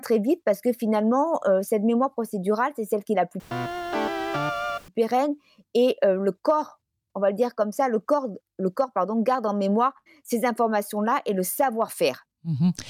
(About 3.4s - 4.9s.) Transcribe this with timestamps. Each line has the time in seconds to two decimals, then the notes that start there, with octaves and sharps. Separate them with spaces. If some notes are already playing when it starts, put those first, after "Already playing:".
3.51 B2 F4
3.93 A3 D4 E4 G4
4.34 D3 D5 F5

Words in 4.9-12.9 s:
pérenne et euh, le corps on va le dire comme ça, le corps, le corps pardon, garde en mémoire ces informations-là et le savoir-faire. Mhm.